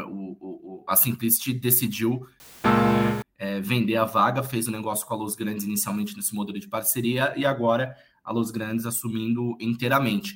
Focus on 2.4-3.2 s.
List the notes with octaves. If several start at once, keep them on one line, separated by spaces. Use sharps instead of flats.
C#2 A#2 G#3 A#3 A5 E6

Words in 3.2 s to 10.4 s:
é, vender a vaga, fez o um negócio com a Los Grandes inicialmente nesse modelo de parceria, e agora a Los Grandes assumindo inteiramente.